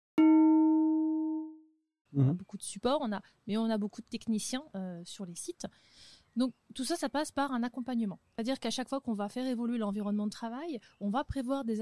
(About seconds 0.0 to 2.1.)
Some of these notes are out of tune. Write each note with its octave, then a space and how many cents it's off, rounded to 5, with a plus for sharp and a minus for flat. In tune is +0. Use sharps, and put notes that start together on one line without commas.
D#4 +20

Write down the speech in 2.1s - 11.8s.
On a Mhm. beaucoup de supports, on a, mais on a beaucoup de techniciens euh, sur les sites. Donc tout ça, ça passe par un accompagnement. C'est-à-dire qu'à chaque fois qu'on va faire évoluer l'environnement de travail, on va prévoir des